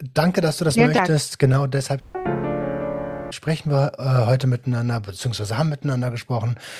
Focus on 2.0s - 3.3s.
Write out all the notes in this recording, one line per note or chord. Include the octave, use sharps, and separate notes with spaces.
F#4
C#2 C#3 F3 A3 F4
D4
C#4
D4